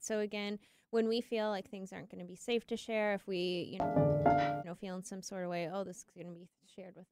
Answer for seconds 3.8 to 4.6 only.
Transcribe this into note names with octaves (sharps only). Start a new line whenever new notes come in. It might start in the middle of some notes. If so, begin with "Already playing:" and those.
Already playing: D4 E5 F5
D3 D5
D4 F5